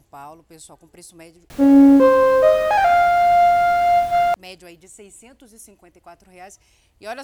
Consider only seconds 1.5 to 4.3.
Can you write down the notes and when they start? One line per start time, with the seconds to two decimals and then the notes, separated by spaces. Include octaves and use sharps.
1.58 C#4
2.00 C5
2.42 D#5
2.71 G#5
2.77 G5
2.84 F5
4.11 F5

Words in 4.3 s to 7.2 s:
médio aí de 654 reais. E olha